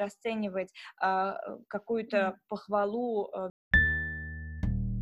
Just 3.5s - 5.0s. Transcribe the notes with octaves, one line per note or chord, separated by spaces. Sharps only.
D#2 A6
D#1